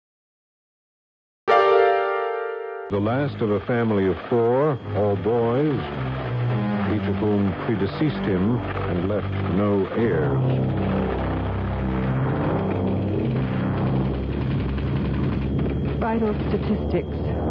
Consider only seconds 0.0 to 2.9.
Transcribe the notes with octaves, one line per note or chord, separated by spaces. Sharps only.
G4 A4 A#4 D5 F5